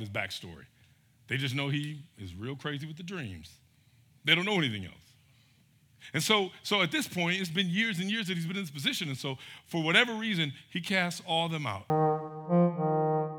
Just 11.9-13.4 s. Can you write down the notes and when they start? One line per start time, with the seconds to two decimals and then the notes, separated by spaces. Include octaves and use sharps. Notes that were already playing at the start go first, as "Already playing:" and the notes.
Already playing: D#3
12.48 F3
12.74 D#3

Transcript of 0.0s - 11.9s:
his backstory. They just know he is real crazy with the dreams. They don't know anything else. And so, so at this point, it's been years and years that he's been in this position. And so, for whatever reason, he casts all them out.